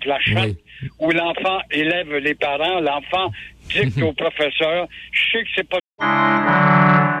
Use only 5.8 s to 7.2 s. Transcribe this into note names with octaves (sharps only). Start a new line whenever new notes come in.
C#3 G#3 D4 E4 C6 A#6
D3 E3 F#3 D4